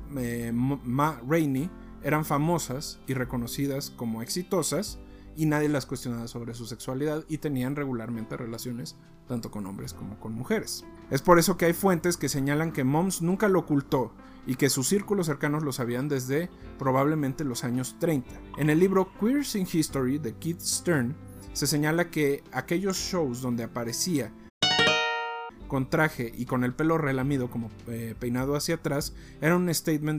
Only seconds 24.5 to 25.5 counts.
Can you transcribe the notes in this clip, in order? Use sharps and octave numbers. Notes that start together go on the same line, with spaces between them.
F#5
A#5
A#4
D#5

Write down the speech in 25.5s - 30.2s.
con traje y con el pelo relamido como eh, peinado hacia atrás era un statement